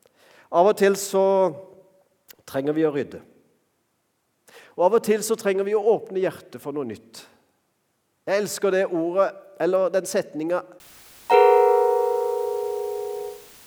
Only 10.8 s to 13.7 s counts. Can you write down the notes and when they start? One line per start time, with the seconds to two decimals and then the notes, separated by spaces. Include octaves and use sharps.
11.30 G#4 A#4 B4 F#5 A#5